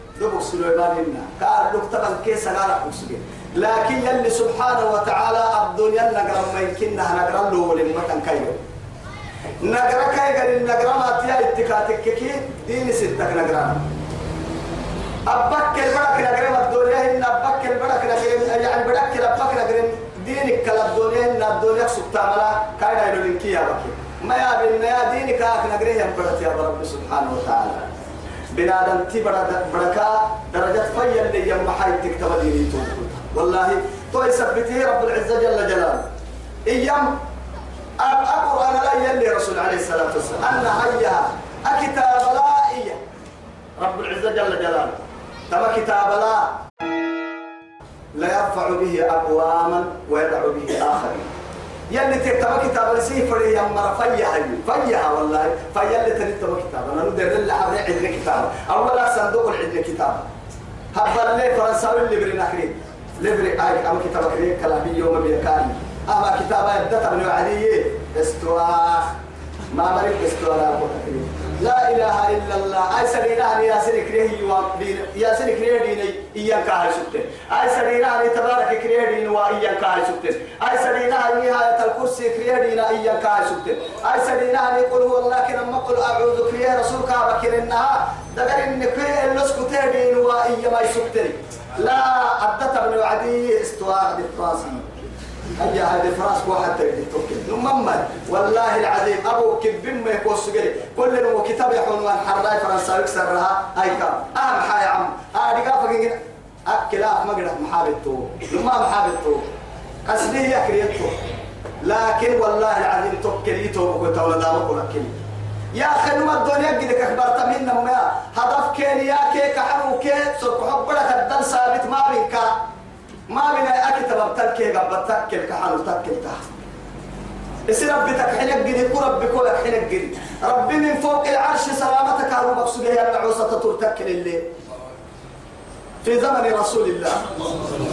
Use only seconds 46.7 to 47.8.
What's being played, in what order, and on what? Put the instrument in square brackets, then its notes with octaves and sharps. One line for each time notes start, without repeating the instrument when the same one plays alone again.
[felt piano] E4 [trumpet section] A#4 D#5 E5 [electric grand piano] G#5